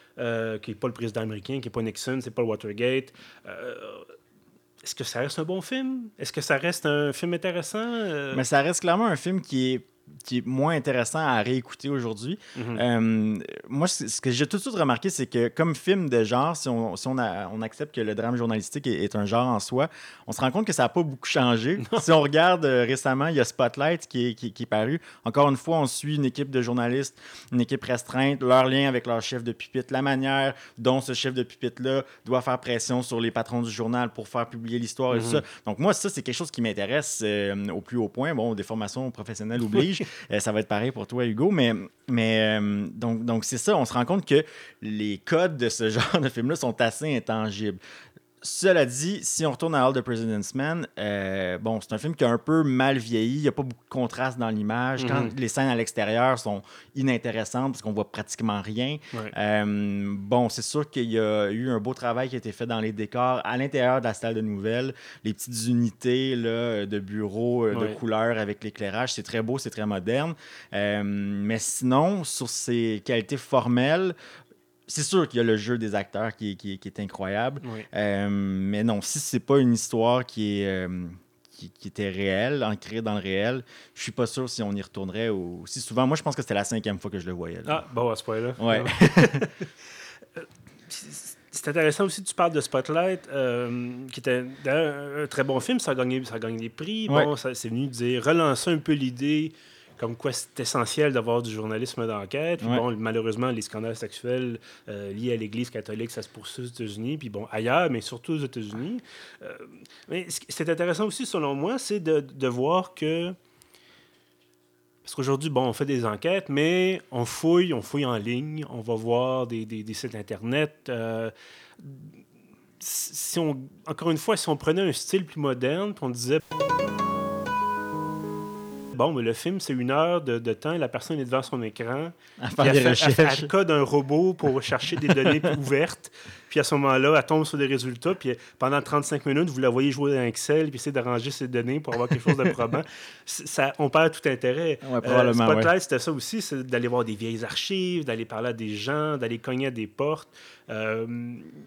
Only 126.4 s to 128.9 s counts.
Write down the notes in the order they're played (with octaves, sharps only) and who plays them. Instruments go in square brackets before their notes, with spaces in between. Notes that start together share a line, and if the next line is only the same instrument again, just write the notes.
[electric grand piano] D#3 [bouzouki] B4
[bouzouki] C#5
[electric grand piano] F#2 [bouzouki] B4
[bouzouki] C#5
[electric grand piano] G#3
[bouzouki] B4
[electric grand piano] F#2 [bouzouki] C#5
[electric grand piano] D#3
F#2
[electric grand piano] G#3 [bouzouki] B4
[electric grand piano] G#4
D#4
D#3
G#3
G#4
G#3
G#4
C#4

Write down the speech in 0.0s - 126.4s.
euh, qui n'est pas le président américain, qui n'est pas Nixon, c'est pas Watergate. Euh, est-ce que ça reste un bon film? Est-ce que ça reste un film intéressant? Euh, Mais ça reste clairement un film qui est qui est moins intéressant à réécouter aujourd'hui. Mhm. Euh, moi, ce que j'ai tout de suite remarqué, c'est que comme film de genre, si on, si on, on accepte que le drame journalistique est, un genre en soi, on se rend compte que ça n'a pas beaucoup changé. si on regarde euh, récemment, il y a Spotlight qui est, qui, qui est, paru. Encore une fois, on suit une équipe de journalistes, une équipe restreinte, leur lien avec leur chef de pupitre, la manière dont ce chef de pupitre-là doit faire pression sur les patrons du journal pour faire publier l'histoire et tout mhm. ça. Donc moi, ça, c'est quelque chose qui m'intéresse euh, au plus haut point. Bon, des formations professionnelles obligent. Euh, ça va être pareil pour toi, Hugo. Mais, mais euh, donc, donc c'est ça, on se rend compte que les codes de ce genre de film-là sont assez intangibles. Cela dit, si on retourne à All the President's Man, euh, bon, c'est un film qui a un peu mal vieilli. Il n'y a pas beaucoup de contraste dans l'image. Quand mhm. les scènes à l'extérieur sont inintéressantes parce qu'on voit pratiquement rien. Euh, bon, c'est sûr qu'il y a eu un beau travail qui a été fait dans les décors à l'intérieur de la salle de nouvelles. Les petites unités là, de bureaux euh, de couleurs avec l'éclairage, c'est très beau, c'est très moderne. mais sinon, sur ses qualités formelles, c'est sûr qu'il y a le jeu des acteurs qui, qui, est incroyable. Euh, mais non, si c'est pas une histoire qui est. Euh, qui, était réelle, ancrée dans le réel, je suis pas sûr si on y retournerait aussi souvent. Moi, je pense que c'était la cinquième fois que je le voyais. Ah, bon, à ce point-là. Ouais. C'est intéressant aussi, tu parles de Spotlight, euh, qui était un très bon film, ça a gagné, ça a gagné des prix. Bon, c'est venu dire, relancer un peu l'idée comme quoi c'est essentiel d'avoir du journalisme d'enquête. Bon, malheureusement, les scandales sexuels euh, liés à l'Église catholique, ça se poursuit aux États-Unis, puis bon, ailleurs, mais surtout aux États-Unis. Euh, mais ce qui est intéressant aussi, selon moi, c'est de, de, voir que. Parce qu'aujourd'hui, bon, on fait des enquêtes, mais on fouille, on fouille en ligne, on va voir des, des, des sites Internet. Euh, si on, encore une fois, si on prenait un style plus moderne, puis on disait,